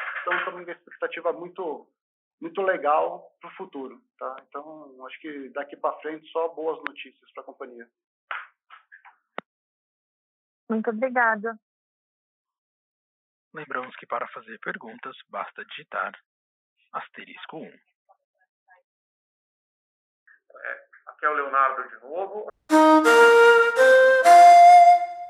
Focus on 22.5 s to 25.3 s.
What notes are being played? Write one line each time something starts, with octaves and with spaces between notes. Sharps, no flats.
D#4
A#4
C5
F5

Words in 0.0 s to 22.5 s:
Então, estamos com uma expectativa muito, muito legal para o futuro. Tá? Então, acho que daqui para frente só boas notícias para a companhia. Muito obrigada. Lembramos que para fazer perguntas basta digitar asterisco 1. Aqui é o Leonardo de novo.